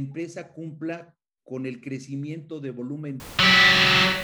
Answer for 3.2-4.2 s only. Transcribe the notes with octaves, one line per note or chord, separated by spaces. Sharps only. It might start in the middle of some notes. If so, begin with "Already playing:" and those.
F#3 G4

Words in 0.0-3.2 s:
empresa cumpla con el crecimiento de volumen